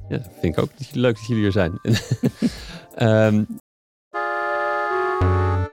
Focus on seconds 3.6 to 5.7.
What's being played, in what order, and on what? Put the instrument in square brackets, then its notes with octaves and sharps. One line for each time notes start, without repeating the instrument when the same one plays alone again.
[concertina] F4 [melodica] G#4 [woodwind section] D5
[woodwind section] F#4
[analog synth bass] F#2 [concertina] D4 A4